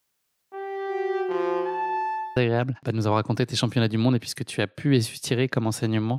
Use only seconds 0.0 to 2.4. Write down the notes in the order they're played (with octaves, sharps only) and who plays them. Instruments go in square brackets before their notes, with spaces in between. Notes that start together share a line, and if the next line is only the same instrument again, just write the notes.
[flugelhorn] G4
[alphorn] F#4
[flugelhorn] F3
A5